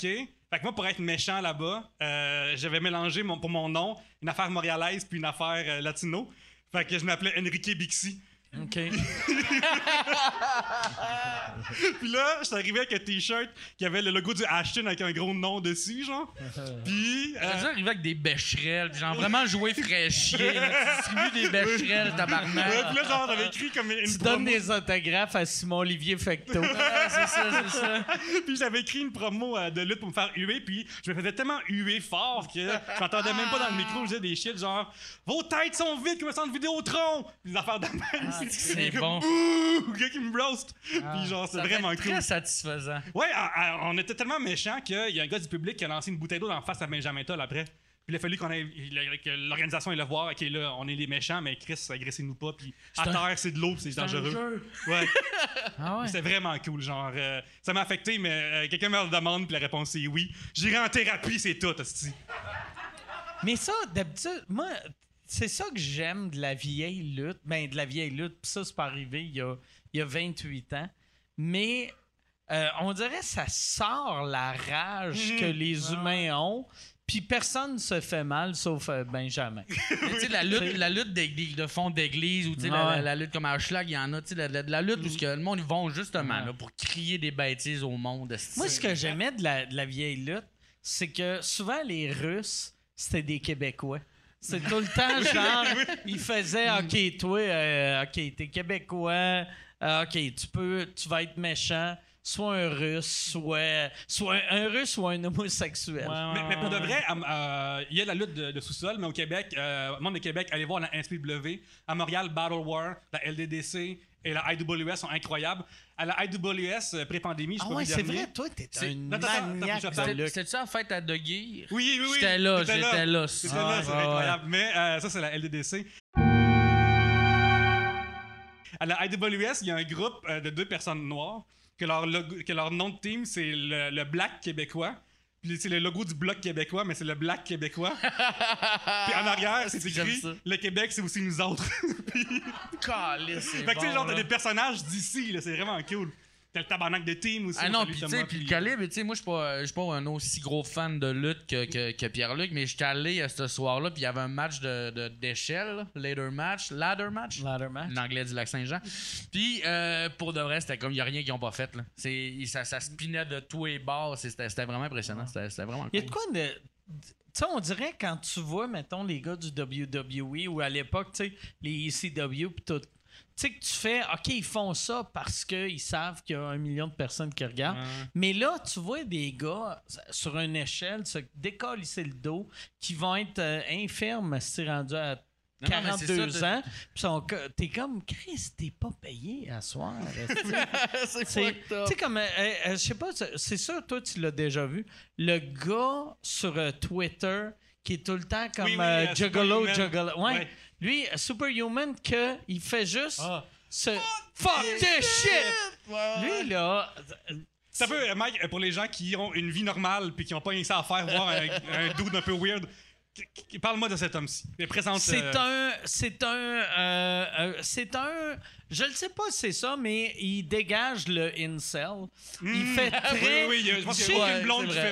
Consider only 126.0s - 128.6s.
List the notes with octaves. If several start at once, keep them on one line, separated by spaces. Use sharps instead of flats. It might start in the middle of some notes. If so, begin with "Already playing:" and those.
D#2 A2 G3 A#3 F#4 G5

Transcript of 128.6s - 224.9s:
À la IWS, il y a un groupe euh, de deux personnes noires que leur, logo- que leur nom de team, c'est le, le Black québécois. Puis c'est le logo du Bloc québécois, mais c'est le Black québécois. Puis en arrière, c'est écrit ça. Le Québec, c'est aussi nous autres. Calisse, c'est fait que tu sais, bon, genre, t'as des personnages d'ici, là, c'est vraiment cool. T'as le tabarnak de team aussi. Ah on non, puis tu sais, puis le calibre, tu sais, moi, je suis pas, je suis pas un aussi gros fan de lutte que, que, que Pierre-Luc, mais j'étais allé à ce soir-là, puis il y avait un match de, de- d'échelle, ladder match, ladder match? Ladder match. L'anglais du lac Saint-Jean. Puis, euh, pour de vrai, c'était comme, il y a rien qu'ils ont pas fait, là. C'est, ça, ça spinait de tous les bords, c'était, c'était vraiment impressionnant. C'était, c'était vraiment Il y a cool. de quoi de. Tu sais, on dirait quand tu vois, mettons, les gars du WWE ou à l'époque, tu sais, les ECW pis tout, sais que tu fais, OK, ils font ça parce qu'ils savent qu'il y a un million de personnes qui regardent. Mais là, tu vois des gars sur une échelle se décoller le dos qui vont être euh, infirmes si rendu à Non, non, mais c'est 42 ça, ans. Puis t'es comme, Chris, t'es pas payé à soir. c'est. Tu sais, comme, euh, euh, je sais pas, c'est c'est sûr, toi, tu l'as déjà vu. Le gars sur euh, Twitter qui est tout le temps comme Oui, oui, euh, euh, Juggalo, Superhuman. Juggalo. Ouais. Ouais. Lui, Superhuman, que il fait juste Ah. ce fuck this shit. Lui, là, Ça peut, Mike, euh, pour les gens qui ont une vie normale puis qui n'ont pas rien ça à faire, voir un, un dude un peu weird, parle-moi de cet homme-ci. Il Présente. c'est euh, un. C'est un. euh, euh, c'est un. Je ne sais pas si c'est ça, mais il dégage le incel. Il fait Hmm. Oui, très. oui, oui, il je pense qu'il y a aucune blonde c'est qui fait.